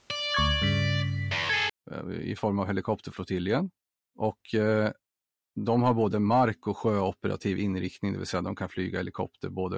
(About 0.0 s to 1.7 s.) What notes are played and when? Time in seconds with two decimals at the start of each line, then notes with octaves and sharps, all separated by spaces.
0.11 D5
0.34 D2 C#6 G#6
0.62 G2 C#3 B6
1.32 E2
1.49 G#4 A4 G#6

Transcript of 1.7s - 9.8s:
eh, i form av helikopterflottiljen. Och eh, de har både mark och sjöoperativ inriktning, det vill säga de kan flyga helikopter både